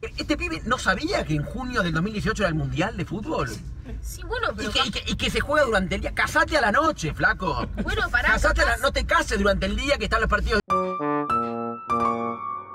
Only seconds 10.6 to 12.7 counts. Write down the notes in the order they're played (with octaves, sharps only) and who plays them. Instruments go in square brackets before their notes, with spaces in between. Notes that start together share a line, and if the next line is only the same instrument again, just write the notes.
[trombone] F#3 [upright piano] D6
[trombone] D3
[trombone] A#2 [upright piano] E6
[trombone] A#2 [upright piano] D6
[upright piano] D6
C#6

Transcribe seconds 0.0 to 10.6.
¿Este pibe no sabía que en junio del 2018 era el mundial de fútbol? Sí, bueno, Y pero... que, y que- y que se juega durante el día. Casate a la noche, flaco. Bueno, pará, Casate a la- no te cases durante el día que están los partidos